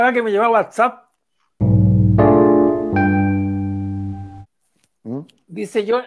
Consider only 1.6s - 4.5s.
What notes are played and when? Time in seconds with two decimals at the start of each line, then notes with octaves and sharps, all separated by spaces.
1.61 B1 G#2
2.18 A3 D4 F4 G#4 D5
2.93 G2 G5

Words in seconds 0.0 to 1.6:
acá que me llevó a WhatsApp.